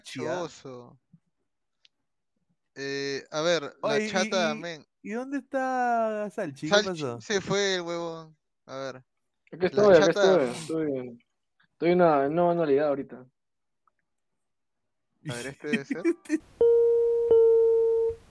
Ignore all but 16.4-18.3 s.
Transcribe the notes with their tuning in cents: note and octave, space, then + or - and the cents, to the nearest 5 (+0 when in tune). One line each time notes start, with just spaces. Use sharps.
A#4 +5
A#4 -40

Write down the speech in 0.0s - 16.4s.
Choso. Eh, a ver, la Oye, chata y- amén. ¿Y dónde está Salchi? ¿Qué Salchi pasó? se fue el huevón. A ver. Aquí La estoy, aquí chata- estoy. Estoy, estoy en una nueva anualidad ahorita. A ver, este debe ser.